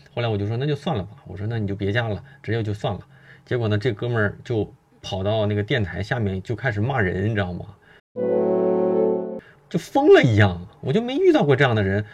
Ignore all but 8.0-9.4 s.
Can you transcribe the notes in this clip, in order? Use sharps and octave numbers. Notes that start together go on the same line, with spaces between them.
A2 F#3 A3 C4 B4
A4